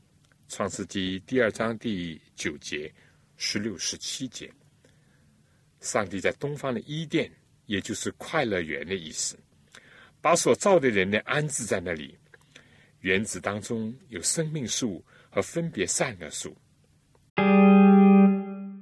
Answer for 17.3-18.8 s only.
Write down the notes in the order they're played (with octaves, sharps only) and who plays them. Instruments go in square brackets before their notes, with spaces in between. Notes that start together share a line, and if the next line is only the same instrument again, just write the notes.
[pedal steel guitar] G3 G#4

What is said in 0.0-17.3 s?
《创世纪》第二章第九节、十六、十七节，上帝在东方的伊甸，也就是快乐园的意思，把所造的人呢安置在那里。园子当中有生命树和分别善恶树，